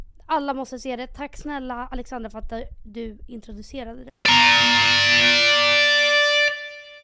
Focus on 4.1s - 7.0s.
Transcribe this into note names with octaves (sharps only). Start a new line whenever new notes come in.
D5 A#5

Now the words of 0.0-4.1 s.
alla måste se det. Tack snälla Alexandra för att du introducerade det.